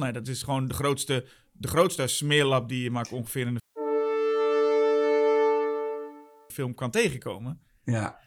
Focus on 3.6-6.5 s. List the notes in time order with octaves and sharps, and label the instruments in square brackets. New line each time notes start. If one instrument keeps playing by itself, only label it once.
[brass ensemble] D4 A4